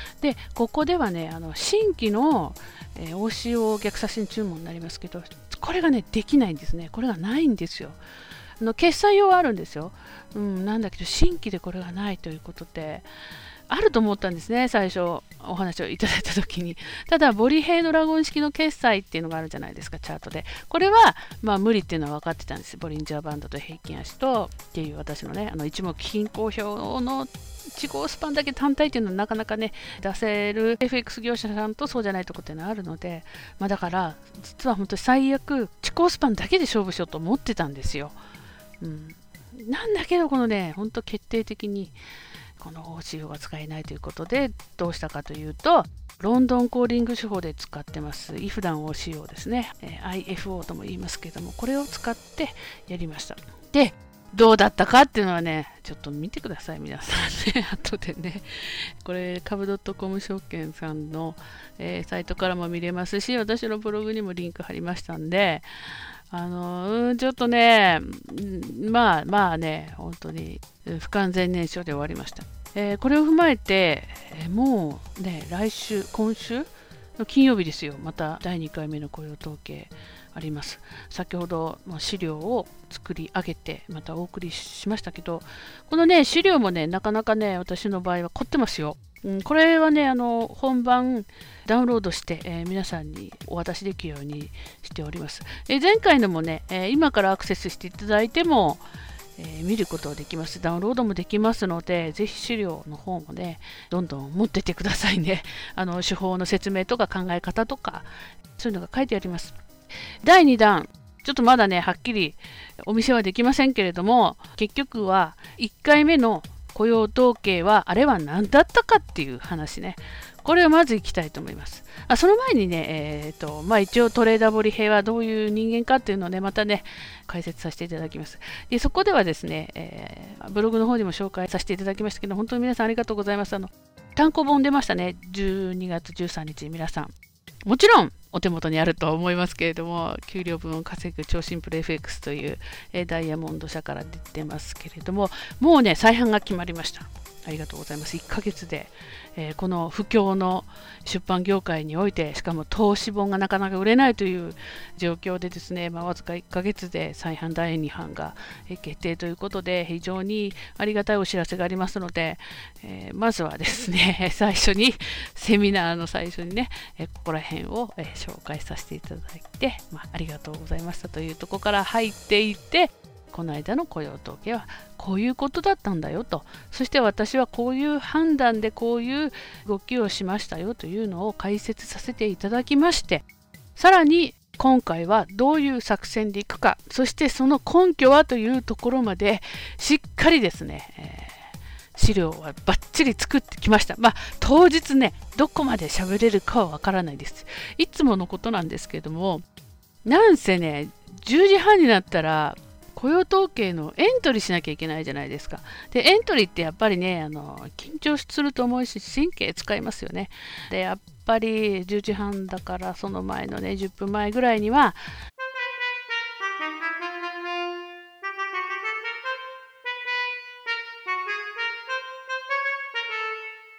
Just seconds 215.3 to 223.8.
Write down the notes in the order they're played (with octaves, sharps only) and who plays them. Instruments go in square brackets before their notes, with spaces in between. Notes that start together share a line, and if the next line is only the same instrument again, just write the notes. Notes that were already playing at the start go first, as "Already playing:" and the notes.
[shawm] C5
C5
B4
B4
A#4
G4
D#4
E4
F4
F4
F4
G4
G4
F#4
G4
A4
A#4
C5
B4
B4
A#4
F#4
G#4
A#4
C5
C5
C#5
C#5
A#4
A4